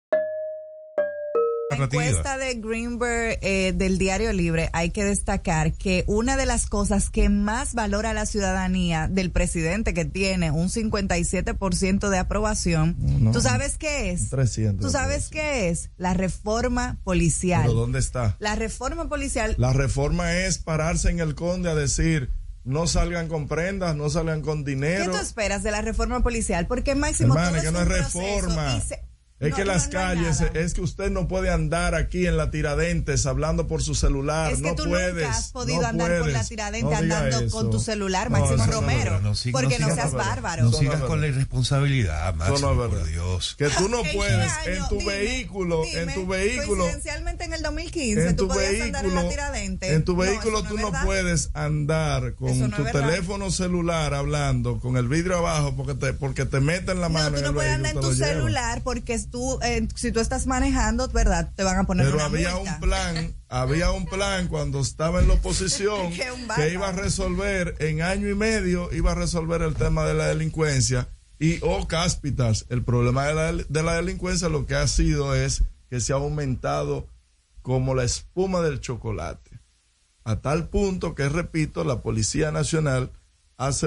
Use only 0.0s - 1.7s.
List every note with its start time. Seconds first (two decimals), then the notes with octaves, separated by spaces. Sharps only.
0.13 D#5
0.98 D5
1.35 A#4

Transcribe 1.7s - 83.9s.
narrativa. encuesta de Greenberg eh, del Diario Libre, hay que destacar que una de las cosas que más valora la ciudadanía del presidente que tiene un 57% de aprobación, No. ¿tú sabes qué es? 300. ¿Tú sabes qué es? La reforma policial. ¿Pero dónde está? La reforma policial La reforma es pararse en el conde a decir no salgan con prendas, no salgan con ¿Qué dinero. tú esperas de la reforma policial? Porque máximo Hermana, todo que es no un es proceso reforma. y se- Es No, que las no calles, es que usted no puede andar aquí en la Tiradentes hablando por su celular. Es que no tú puedes. nunca has podido no andar por la puedes. Tiradentes andando eso. con tu celular, Máximo Romero. porque no seas bárbaro. No sigas con la irresponsabilidad, Máximo, por. Dios. Que tú no ¿En puedes año? en tu Dime, vehículo, en dime, tu vehículo, Coincidencialmente en el 2015 en tú tu podías andar en la vehículo, Tiradentes. en tu vehículo tú no puedes andar con tu teléfono celular hablando con el vidrio abajo porque te porque te meten la mano No, tú en no puedes andar en tu celular porque tú, eh, si tú estás manejando, ¿verdad? Te van a poner Pero una había multa. un plan, había un plan cuando estaba en la oposición Que iba a resolver en año y medio, iba a resolver el tema de la delincuencia y o cáspitas. El problema de la, de la delincuencia lo que ha sido es que se ha aumentado como la espuma del chocolate. A tal punto que, repito, la Policía Nacional hace